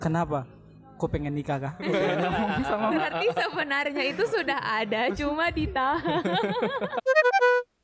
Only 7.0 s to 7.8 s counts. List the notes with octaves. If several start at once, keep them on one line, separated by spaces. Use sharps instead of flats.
C5
D#5
B4
G5
B4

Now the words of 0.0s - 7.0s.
kenapa? Kok pengen nikah kah? Berarti sebenarnya itu sudah ada, cuma ditahan.